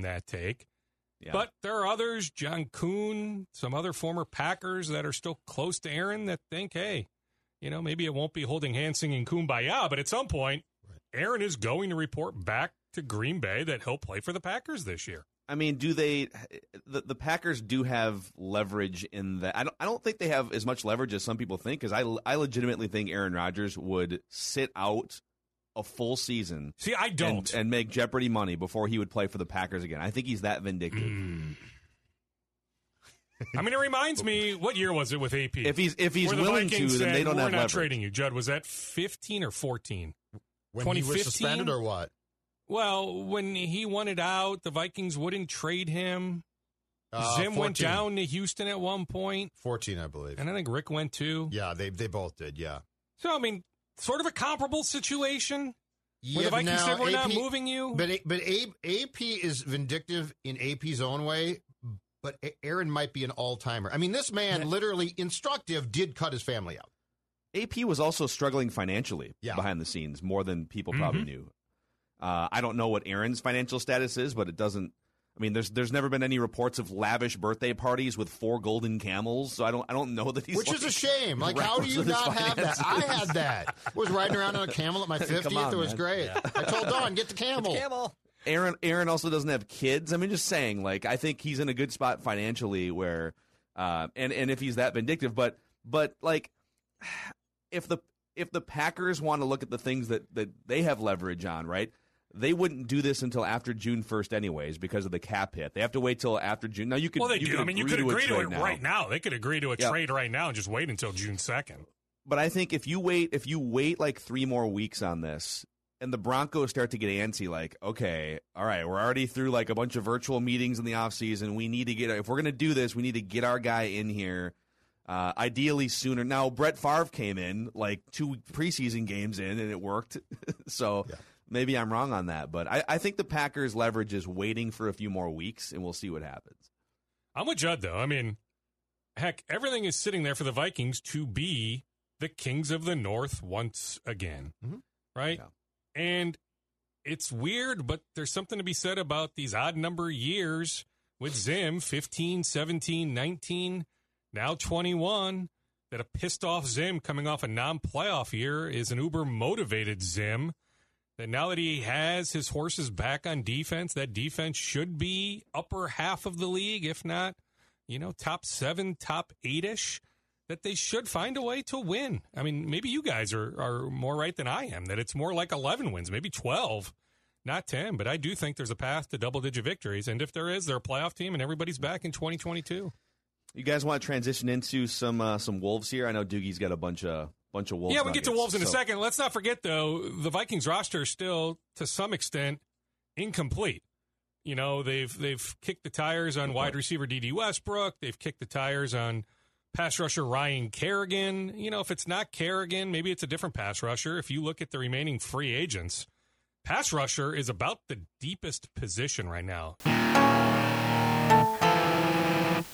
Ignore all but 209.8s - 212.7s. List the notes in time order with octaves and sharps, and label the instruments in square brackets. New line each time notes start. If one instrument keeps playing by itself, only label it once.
[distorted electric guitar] A#2 D#3
[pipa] C#3 E3 C#4
A3
[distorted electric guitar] E3 F3 [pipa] F4 A4